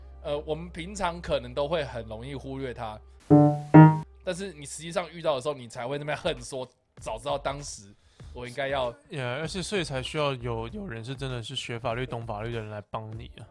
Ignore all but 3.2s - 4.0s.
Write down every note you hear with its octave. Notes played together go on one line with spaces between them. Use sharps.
D3
D#3